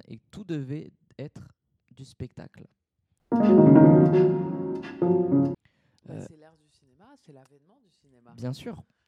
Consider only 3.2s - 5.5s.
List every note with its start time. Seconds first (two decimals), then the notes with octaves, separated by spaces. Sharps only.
3.32 A#3
3.40 G#3
3.49 F#3
3.58 D#3
3.66 C#3
3.75 D#3
3.84 F3
3.92 F#3
4.01 F3
4.13 F#3
5.02 F3
5.06 F#3
5.32 C#3